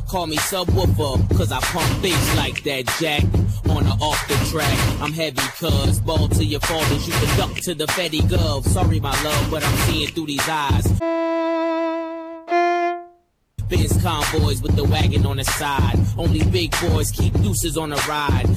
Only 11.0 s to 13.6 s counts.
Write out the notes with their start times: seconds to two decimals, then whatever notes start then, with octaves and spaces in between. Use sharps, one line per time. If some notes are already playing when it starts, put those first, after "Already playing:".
Already playing: E4
12.49 F4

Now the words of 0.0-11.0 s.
Call me subwoofer, cause I pump bass like that jack. On or off the track, I'm heavy cuz ball to your fathers, you can duck to the Fetty Gov. Sorry my love, but I'm seeing through these eyes.